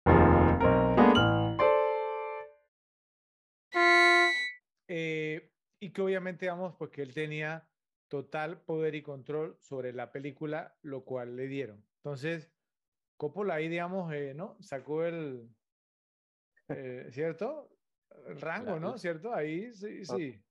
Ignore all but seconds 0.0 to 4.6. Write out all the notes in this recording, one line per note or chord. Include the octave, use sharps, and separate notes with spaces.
F1 D#2 F3 G#4
B1 C4 A#4
G#3 A#3 B3 D4 G#4 A4
A1 F6 F#7
A4 C5 D5 C6
F4 B6 C#7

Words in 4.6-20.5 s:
Eh, y que obviamente, digamos, pues que él tenía total poder y control sobre la película, lo cual le dieron. Entonces, Coppola ahí, digamos, eh, ¿no? Sacó el, eh, ¿cierto? Rango, ¿no? ¿Cierto? Ahí sí, sí.